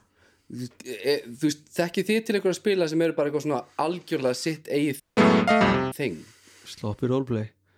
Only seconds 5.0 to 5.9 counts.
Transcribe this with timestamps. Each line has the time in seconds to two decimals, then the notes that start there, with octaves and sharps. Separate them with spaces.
5.17 F#2 A2 F#3 G#3 A3 B3
5.47 A3 D#5 F5
5.61 B1 F2 G3
5.74 C3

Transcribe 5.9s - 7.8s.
þing? Sloppy roleplay.